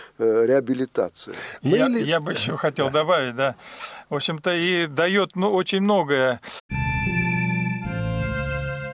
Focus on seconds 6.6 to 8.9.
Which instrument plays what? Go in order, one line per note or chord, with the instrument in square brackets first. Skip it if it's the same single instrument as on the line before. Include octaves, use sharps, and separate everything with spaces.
[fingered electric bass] D#1 C2 [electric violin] A5 D7
[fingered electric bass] B2 F3 G3
[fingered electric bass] A1 [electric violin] C5 F5
[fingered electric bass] C#2